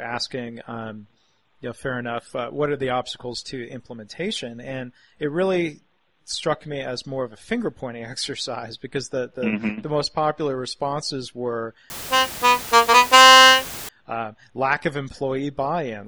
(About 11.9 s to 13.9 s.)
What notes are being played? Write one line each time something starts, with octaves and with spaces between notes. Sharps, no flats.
C4
B3
A#3
A#3
B3
C4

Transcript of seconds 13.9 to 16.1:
uh, lack of employee buy-in,